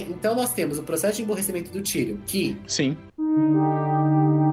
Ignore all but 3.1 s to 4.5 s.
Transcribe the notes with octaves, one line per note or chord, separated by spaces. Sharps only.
D#4
D3
G4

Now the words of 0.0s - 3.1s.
Então, nós temos o processo de emborrecimento do Tyrion, que Sim.